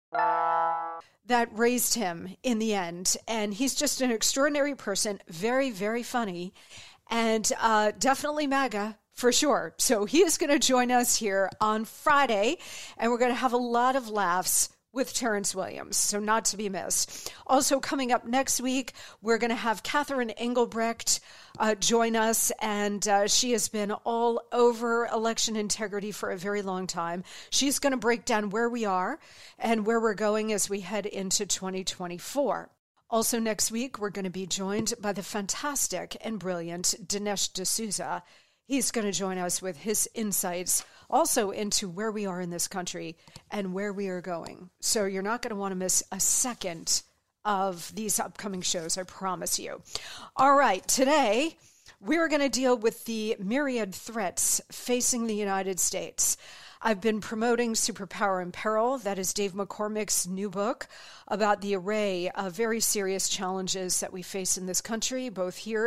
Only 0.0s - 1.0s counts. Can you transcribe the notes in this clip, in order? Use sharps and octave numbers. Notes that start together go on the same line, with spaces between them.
E3 F5 A5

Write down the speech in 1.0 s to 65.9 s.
that raised him in the end. And he's just an extraordinary person, very, very funny, and uh, definitely MAGA for sure. So he is going to join us here on Friday, and we're going to have a lot of laughs with Terrence Williams, so not to be missed. Also, coming up next week, we're going to have Catherine Engelbrecht uh, join us, and uh, she has been all over election integrity for a very long time. She's going to break down where we are and where we're going as we head into 2024. Also, next week, we're going to be joined by the fantastic and brilliant Dinesh D'Souza. He's going to join us with his insights also into where we are in this country and where we are going. So you're not going to want to miss a second of these upcoming shows, I promise you. All right, today we're going to deal with the myriad threats facing the United States. I've been promoting Superpower in Peril. That is Dave McCormick's new book about the array of very serious challenges that we face in this country, both here